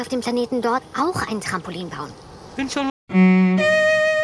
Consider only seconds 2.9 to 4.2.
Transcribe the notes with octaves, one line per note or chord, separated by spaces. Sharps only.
F#3
D#5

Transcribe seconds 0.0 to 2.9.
auf dem Planeten dort auch ein Trampolin bauen. Bin schon